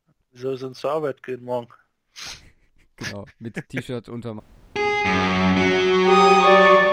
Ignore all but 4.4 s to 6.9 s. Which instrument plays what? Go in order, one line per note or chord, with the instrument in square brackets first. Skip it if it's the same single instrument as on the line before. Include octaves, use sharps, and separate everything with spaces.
[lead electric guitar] G#4
F#2
F#3
[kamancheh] G4 D#6
D5 C#6